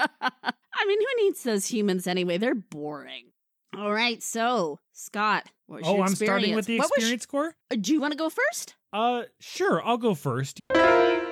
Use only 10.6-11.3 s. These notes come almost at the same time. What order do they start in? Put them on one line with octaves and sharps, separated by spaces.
C5 E4 E5 F4 A#4